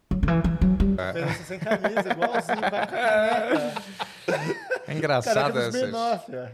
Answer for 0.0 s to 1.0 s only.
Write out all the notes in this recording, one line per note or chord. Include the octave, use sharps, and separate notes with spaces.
F#3
D3
E3
E3
F#3
G3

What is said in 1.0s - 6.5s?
Fez sem camisa, igualzinho, com a. É engraçado essas, é.